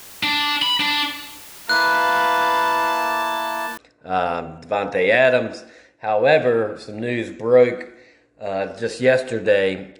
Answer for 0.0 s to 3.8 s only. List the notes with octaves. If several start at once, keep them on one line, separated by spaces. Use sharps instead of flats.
D4
B5
D4
A#3 E4 B4 F5 A5 F#6